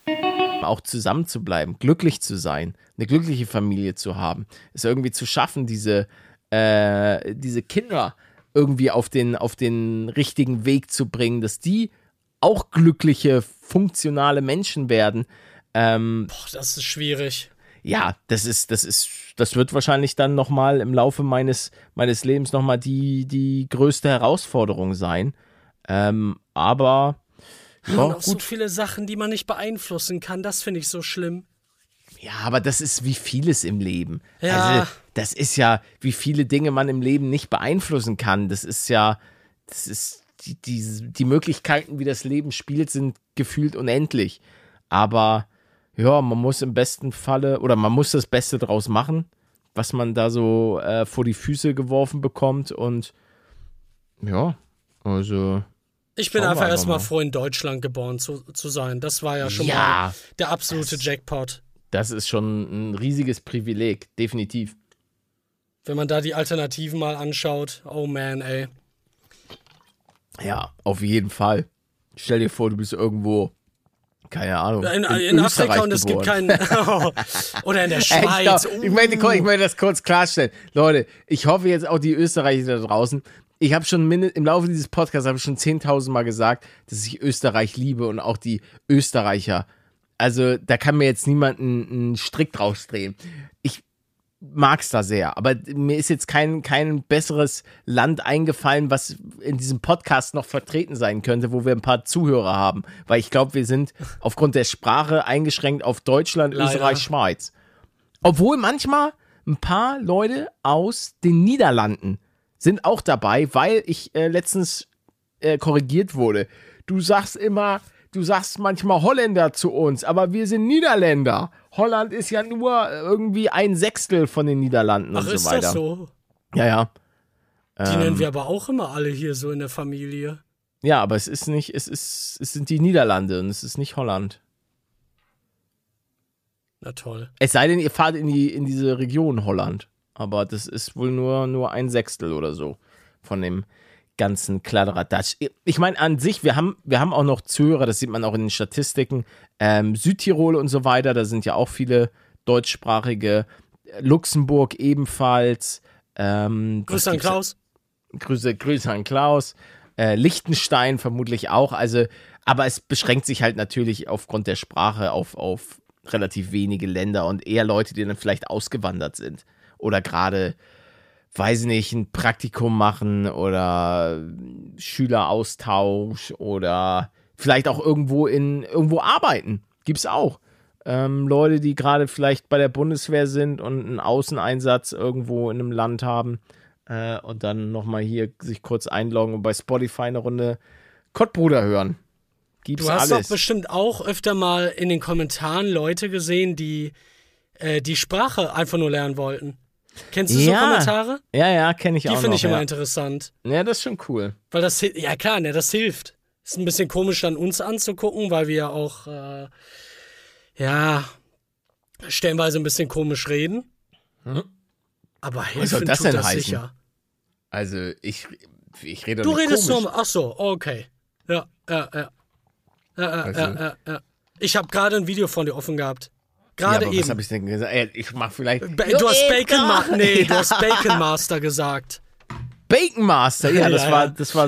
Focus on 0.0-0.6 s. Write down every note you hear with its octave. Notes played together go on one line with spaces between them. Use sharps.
D#4
F#4
F#4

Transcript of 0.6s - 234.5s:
auch zusammen zu bleiben, glücklich zu sein, eine glückliche Familie zu haben, es irgendwie zu schaffen, diese, äh, diese Kinder irgendwie auf den, auf den richtigen Weg zu bringen, dass die auch glückliche, funktionale Menschen werden. Ähm, Boah, das ist schwierig. Ja, das ist, das ist, das wird wahrscheinlich dann nochmal im Laufe meines, meines Lebens nochmal die, die größte Herausforderung sein. Ähm, aber, ja, und auch so gut. viele Sachen, die man nicht beeinflussen kann. Das finde ich so schlimm. Ja, aber das ist wie vieles im Leben. Ja. Also, das ist ja, wie viele Dinge man im Leben nicht beeinflussen kann. Das ist ja, das ist, die, die, die Möglichkeiten, wie das Leben spielt, sind gefühlt unendlich. Aber, ja, man muss im besten Falle, oder man muss das Beste draus machen, was man da so äh, vor die Füße geworfen bekommt. Und, ja, also, Ich bin einfach einfach erstmal mal. froh, in Deutschland geboren zu, zu sein. Das war ja schon Ja. mal der absolute Jackpot. das ist schon ein riesiges Privileg, definitiv. Wenn man da die Alternativen mal anschaut. Oh man, ey. Ja, auf jeden Fall. Stell dir vor, du bist irgendwo, keine Ahnung. In, in, Österreich Afrika und es gibt keinen. Oder in der Schweiz. stopp. ich, möchte, ich möchte das kurz klarstellen. Leute, ich hoffe jetzt auch die Österreicher da draußen. Ich habe schon im Laufe dieses Podcasts habe ich schon 10.000 Mal gesagt, dass ich Österreich liebe und auch die Österreicher. Also da kann mir jetzt niemand einen, einen Strick draus drehen. Ich mag's da sehr, aber mir ist jetzt kein, kein besseres Land eingefallen, was in diesem Podcast noch vertreten sein könnte, wo wir ein paar Zuhörer haben. Weil ich glaube, wir sind aufgrund der Sprache eingeschränkt auf Deutschland, Leider. Österreich, Schweiz. Obwohl manchmal ein paar Leute aus den Niederlanden sind auch dabei, weil ich äh, letztens äh, korrigiert wurde. Du sagst immer, du sagst manchmal Holländer zu uns, aber wir sind Niederländer. Holland ist ja nur irgendwie ein Sechstel von den Niederlanden Ach, und ist so weiter. das so? Ja, ja. Die Ähm. nennen wir aber auch immer alle hier so in der Familie. Ja, aber es ist nicht, es ist, es sind die Niederlande und es ist nicht Holland. Na toll. Es sei denn, ihr fahrt in die, in diese Region Holland. Aber das ist wohl nur, nur ein Sechstel oder so von dem ganzen Kladderadatsch. Ich meine, an sich, wir haben, wir haben auch noch Zuhörer, das sieht man auch in den Statistiken. Ähm, Südtirol und so weiter, da sind ja auch viele deutschsprachige. Luxemburg ebenfalls. Ähm, Grüße an Klaus. Grüße, Grüße an Klaus. Äh, Liechtenstein vermutlich auch. Also, aber es beschränkt sich halt natürlich aufgrund der Sprache auf, auf relativ wenige Länder und eher Leute, die dann vielleicht ausgewandert sind. Oder gerade, weiß nicht, ein Praktikum machen oder Schüleraustausch oder vielleicht auch irgendwo in irgendwo arbeiten. Gibt's auch. Ähm, Leute, die gerade vielleicht bei der Bundeswehr sind und einen Außeneinsatz irgendwo in einem Land haben äh, und dann nochmal hier sich kurz einloggen und bei Spotify eine Runde Kottbruder hören. Gibt's Du hast alles. doch bestimmt auch öfter mal in den Kommentaren Leute gesehen, die äh, die Sprache einfach nur lernen wollten. Kennst du so Ja. Kommentare? ja, ja, kenne ich Die auch noch. finde ich immer ja. interessant. ja, das ist schon cool. Weil das, ja klar, ne, das hilft. Ist ein bisschen komisch dann uns anzugucken, weil wir ja auch, äh, ja, stellenweise ein bisschen komisch reden. Aber helfen soll das denn das heißen? sicher. Also, ich, ich rede Du redest komisch. nur, ach so, okay. Ja, ja, ja. Ja, ja, Also- ja, ja, ja. Ich habe gerade ein Video von dir offen gehabt. Ja, Gerade was eben. habe ich denn gesagt? Ich mach vielleicht. Ba du hast Bacon Ma Nee, du hast Bacon Master gesagt. Bacon Master, ja, das Ja, war ja. das war